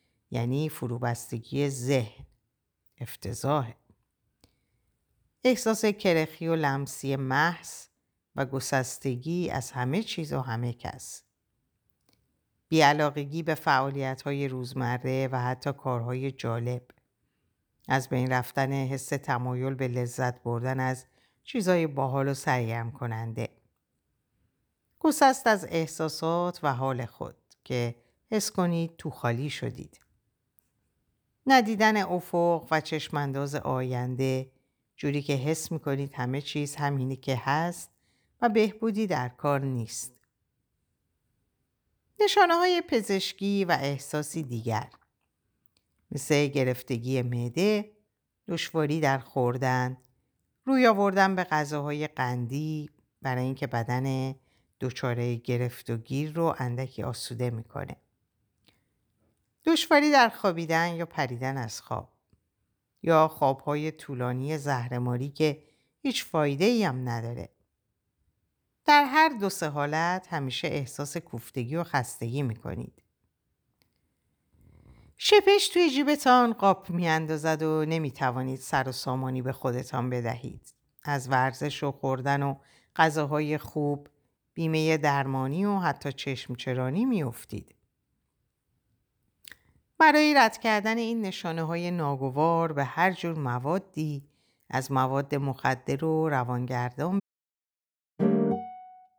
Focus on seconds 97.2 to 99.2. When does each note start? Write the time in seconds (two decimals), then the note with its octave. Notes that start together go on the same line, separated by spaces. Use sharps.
98.19 D#3 G3 A3 A#3 D4 C#5
98.51 F#5